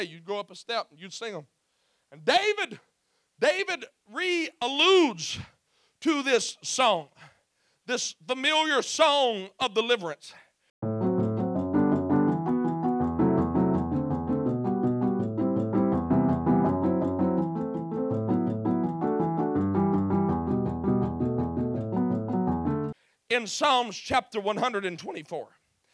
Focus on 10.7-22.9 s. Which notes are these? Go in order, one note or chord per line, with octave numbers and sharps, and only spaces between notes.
A2
F#3 C4 F#4
A2
F#3 C4 F#4
F#2
D3 G3 B3 D4
F#2
D3 G3 B3 D4
E3
B3 F#4
E3
B3 F#4
E2
C3 F#3 A3 E4
E2
C3 F#3 A3 E4
E2
D3 A3 C4
E2
D3 A3 C4
B2
G3 B3 F#4
B2
G3 B3 F#4
A2
G3 C4 E4
A2
G3 C4 E4
E2
C3 E3 G3 B3
E2
C3 E3 G3 B3
F#2
F#3 C4 E4
F#2
F#3 C4 E4
E3
A3 C4
E3
A3
C4
A2
F#3 B3 E4
A2
F#3 B3 E4
E3
A3 D4 F#4
E3
A3 D4 F#4
G2
E3 G3
G2
E3 G3
E2
B2 G3
E2
B2 G3
E2
B2 A3
E2
B2 A3
A2
F#3 B3
A2
F#3 B3
E2
D3 A3